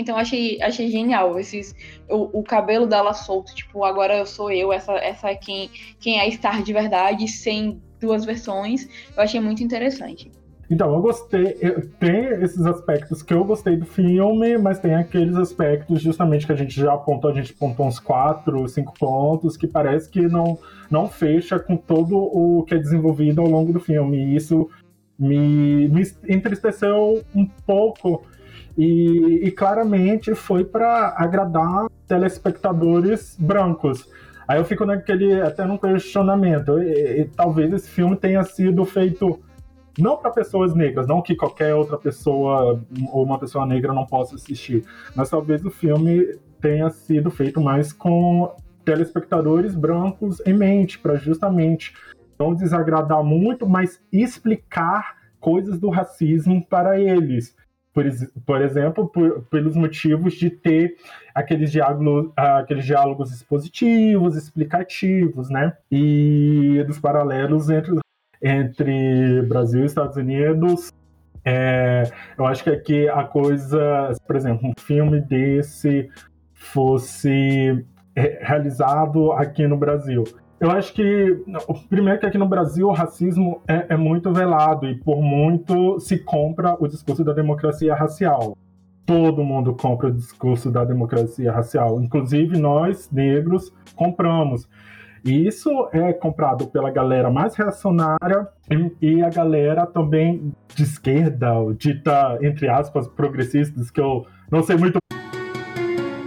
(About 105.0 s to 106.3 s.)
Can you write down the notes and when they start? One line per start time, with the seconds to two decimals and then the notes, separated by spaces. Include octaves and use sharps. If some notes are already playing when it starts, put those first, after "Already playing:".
105.11 F#4
105.33 F#4
105.55 F#4
105.76 F4
105.98 C#4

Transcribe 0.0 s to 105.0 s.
Então achei, achei genial esses o, o, cabelo dela solto, tipo, agora eu sou eu, essa, essa é quem, quem é Star de verdade, sem duas versões. Eu achei muito interessante. Então, eu gostei. Eu, tem esses aspectos que eu gostei do filme, mas tem aqueles aspectos justamente que a gente já apontou, a gente apontou uns quatro, cinco pontos, que parece que não, não fecha com todo o que é desenvolvido ao longo do filme. E isso me, me entristeceu um pouco. E, e claramente foi para agradar telespectadores brancos. Aí eu fico naquele até num questionamento. E, e, talvez esse filme tenha sido feito não para pessoas negras, não que qualquer outra pessoa ou uma pessoa negra não possa assistir, mas talvez o filme tenha sido feito mais com telespectadores brancos em mente, para justamente não desagradar muito, mas explicar coisas do racismo para eles por, por exemplo, por, pelos motivos de ter aqueles diálogos, aqueles diálogos expositivos, explicativos, né? E dos paralelos entre, entre Brasil e Estados Unidos. É, eu acho que aqui a coisa, por exemplo, um filme desse fosse realizado aqui no Brasil. Eu acho que, primeiro que aqui no Brasil o racismo é, é, muito velado e por muito se compra o discurso da democracia racial. Todo mundo compra o discurso da democracia racial, inclusive nós, negros, compramos. E isso é comprado pela galera mais reacionária e a galera também de esquerda, dita, entre aspas, progressistas, que eu não sei muito